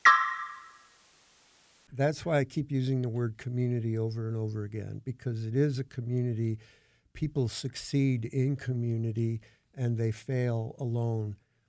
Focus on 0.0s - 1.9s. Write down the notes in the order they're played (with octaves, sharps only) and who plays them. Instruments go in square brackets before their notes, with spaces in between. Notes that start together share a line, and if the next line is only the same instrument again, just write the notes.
[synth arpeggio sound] C6 D6 E6 G#6 A#6